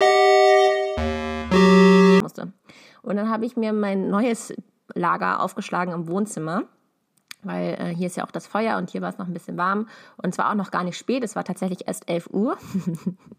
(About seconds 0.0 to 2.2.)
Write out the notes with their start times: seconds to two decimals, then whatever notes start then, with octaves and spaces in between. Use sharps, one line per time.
0.01 G4 D#5 F#5
0.97 D#2
1.51 F#3 F#4 G4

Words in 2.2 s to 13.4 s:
musste. Und dann habe ich mir mein neues Lager aufgeschlagen im Wohnzimmer weil äh, hier ist ja auch das Feuer und hier war es noch ein bisschen warm und es war auch noch gar nicht spät, es war tatsächlich erst 11 Uhr.